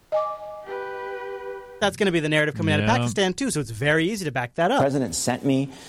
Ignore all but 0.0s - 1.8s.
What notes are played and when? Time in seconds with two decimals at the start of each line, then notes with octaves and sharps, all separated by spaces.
0.12 D#5 G#5 D6
0.64 G4 B4